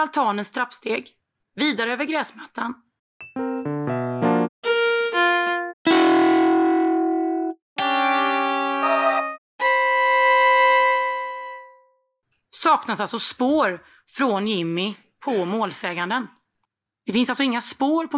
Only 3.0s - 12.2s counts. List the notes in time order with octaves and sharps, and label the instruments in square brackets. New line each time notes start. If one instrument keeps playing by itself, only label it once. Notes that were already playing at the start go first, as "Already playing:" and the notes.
[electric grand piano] E7
C4 A#4
D3
B2 E5
F3 A#3 D4 F4 F#4 A5
[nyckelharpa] A#4
F4
[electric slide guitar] E4 F#4
[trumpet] C#4 [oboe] D4 [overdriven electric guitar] G4
[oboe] D#5 [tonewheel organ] E5 A#5 D#6
[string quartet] C5 B5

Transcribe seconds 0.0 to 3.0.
altanens trappsteg, vidare över gräsmattan.